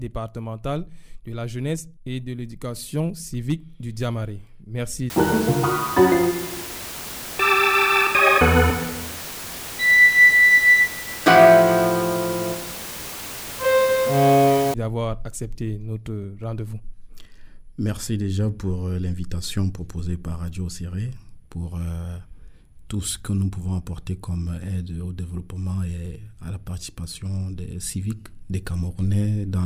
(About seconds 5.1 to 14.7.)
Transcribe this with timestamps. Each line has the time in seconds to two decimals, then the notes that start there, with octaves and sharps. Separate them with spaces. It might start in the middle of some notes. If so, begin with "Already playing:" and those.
5.16 E2 D#3 G3 A#4 A5 F#6
5.32 A3
5.47 D3 F4 A#4
5.63 B5 C#6 D#6 F6 F#6
5.96 F#3 C#4 F#4 B5 A6
6.12 F3 F4 C7
7.39 G4 A5 D6 E6
8.15 G4 C#5 D#5 G#5 D#6
8.41 E2 B3 A4 F#5
9.79 B6
11.26 A2 E3 F3 E4 G4 F#5
13.61 C5
14.09 C#3